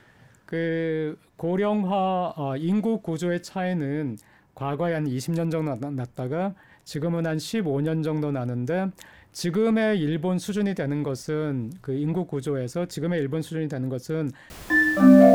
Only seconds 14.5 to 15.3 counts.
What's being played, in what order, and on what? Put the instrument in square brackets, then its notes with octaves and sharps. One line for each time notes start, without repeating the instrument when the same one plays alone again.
[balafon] D#4 [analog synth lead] A6
[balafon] G3 C4 [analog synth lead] D5
[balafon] B4 E5 F5